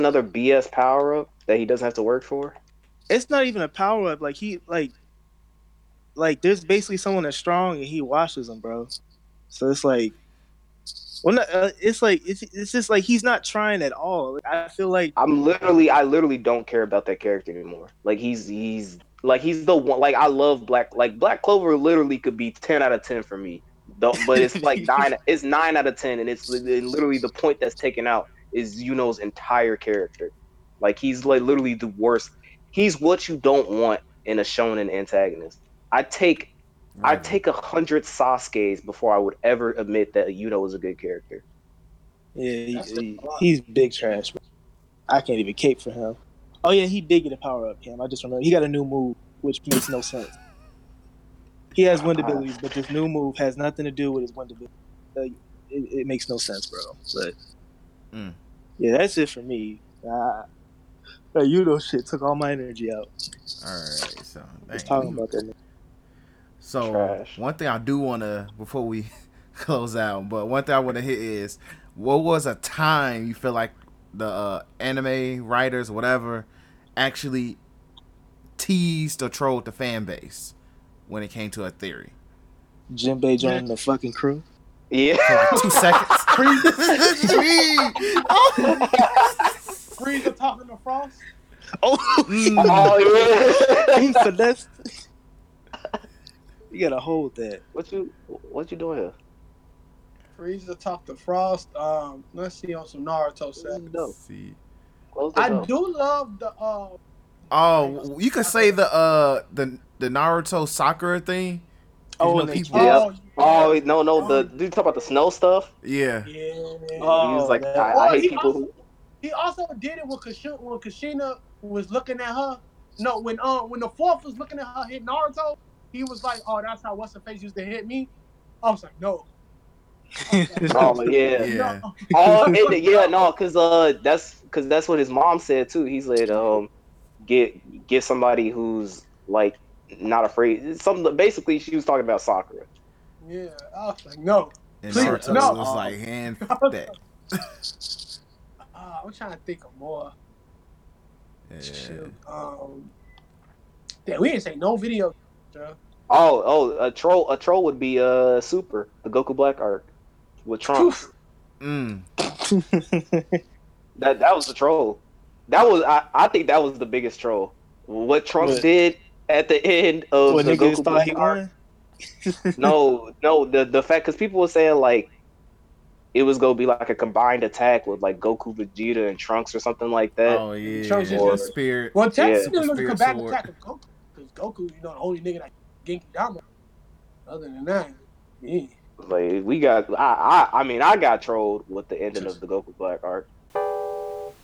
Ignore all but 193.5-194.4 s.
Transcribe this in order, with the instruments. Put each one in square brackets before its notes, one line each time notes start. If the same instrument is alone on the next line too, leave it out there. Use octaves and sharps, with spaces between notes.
[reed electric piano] G#4 B4 D5 G5